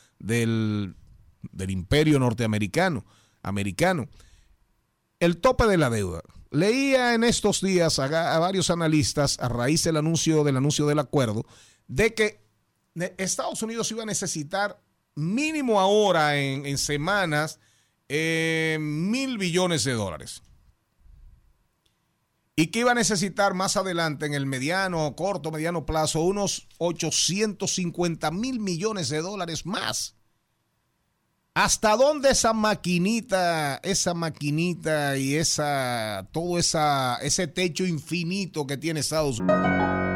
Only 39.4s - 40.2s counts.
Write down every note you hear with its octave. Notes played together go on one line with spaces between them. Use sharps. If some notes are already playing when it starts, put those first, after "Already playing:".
Already playing: F#2
F#1 D#5
F#1 F#5
F#3 G#5